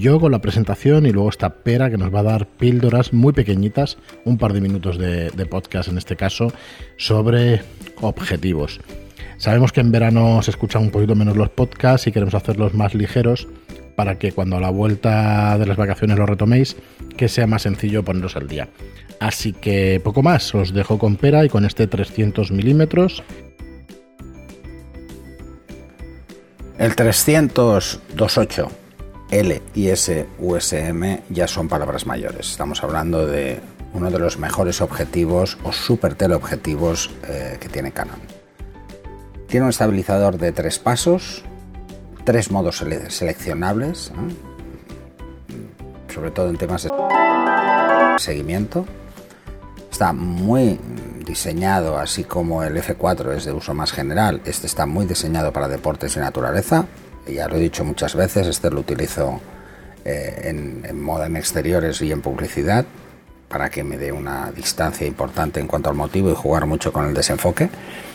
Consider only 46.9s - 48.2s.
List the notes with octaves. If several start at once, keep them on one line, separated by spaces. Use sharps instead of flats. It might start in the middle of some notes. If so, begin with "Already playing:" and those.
Already playing: C#4
G3
E4 A5 B5
B3
G3 G5
G3 A5
B5
E4 G5
C#5
B3
C#5